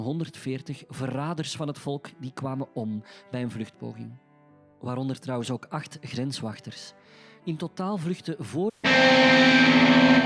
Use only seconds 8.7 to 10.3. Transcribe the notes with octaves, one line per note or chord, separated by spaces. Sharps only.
E2 C4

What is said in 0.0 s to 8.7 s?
140 verraders van het volk die kwamen om bij een vluchtpoging waaronder trouwens ook acht grenswachters. In totaal vluchtten voor